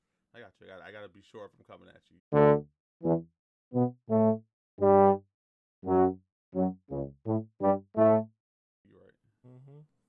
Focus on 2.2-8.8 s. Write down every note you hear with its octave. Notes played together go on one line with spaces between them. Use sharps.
D2 D3
E2 E3
B2 B3
A2 A3
G2 G3
F#2 F#3
F#2 F#3
C#2 C#3
A2
G2 G3
A2 A3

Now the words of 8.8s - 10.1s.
You're right. Mm-hmm.